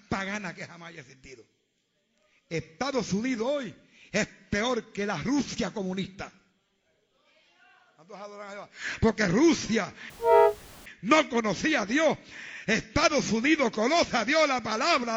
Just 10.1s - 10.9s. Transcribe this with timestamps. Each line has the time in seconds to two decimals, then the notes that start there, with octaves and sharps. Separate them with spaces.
10.22 A#4
10.26 E5
10.31 G#4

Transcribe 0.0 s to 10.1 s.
pagana que jamás haya existido. Estados Unidos hoy es peor que la Rusia comunista. Porque Rusia